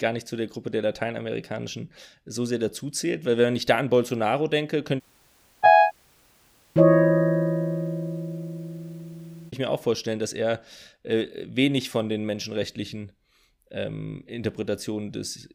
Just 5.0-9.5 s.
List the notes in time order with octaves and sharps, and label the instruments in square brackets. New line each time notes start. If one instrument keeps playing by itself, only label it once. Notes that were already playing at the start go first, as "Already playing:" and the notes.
[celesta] E5 F#5 [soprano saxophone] G#5
[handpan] E3 E4 F4 C5 C#5 D#5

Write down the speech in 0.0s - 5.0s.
gar nicht zu der Gruppe der lateinamerikanischen so sehr dazuzählt, weil wenn ich da an Bolsonaro denke, könnte